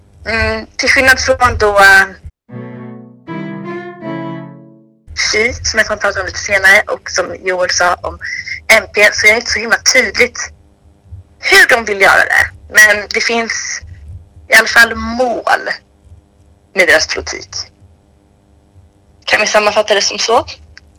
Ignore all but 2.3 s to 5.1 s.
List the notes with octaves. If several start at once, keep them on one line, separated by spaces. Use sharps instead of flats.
B2 F#3 A3
C3 D#3 G3 E4
F4
C#3 F3 A3 E4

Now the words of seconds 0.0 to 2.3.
mm, till skillnad från då eh,